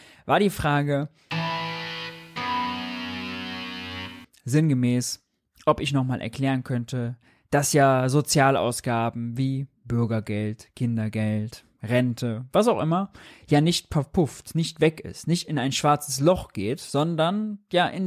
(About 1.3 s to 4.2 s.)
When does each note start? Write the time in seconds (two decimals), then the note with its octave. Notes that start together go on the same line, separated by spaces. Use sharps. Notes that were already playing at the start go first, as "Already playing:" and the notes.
1.32 E3 B4 A5
2.37 F#2 B3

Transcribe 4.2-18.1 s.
sinngemäß, ob ich nochmal erklären könnte, dass ja Sozialausgaben wie Bürgergeld, Kindergeld, Rente, was auch immer, ja nicht verpufft, nicht weg ist, nicht in ein schwarzes Loch geht, sondern ja in